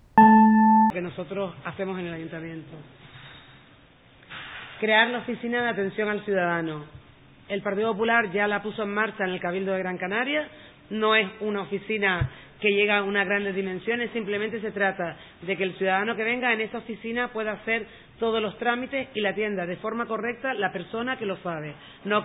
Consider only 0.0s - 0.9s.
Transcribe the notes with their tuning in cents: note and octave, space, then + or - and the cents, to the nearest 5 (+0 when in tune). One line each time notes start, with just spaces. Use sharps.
A3 -25 A5 +0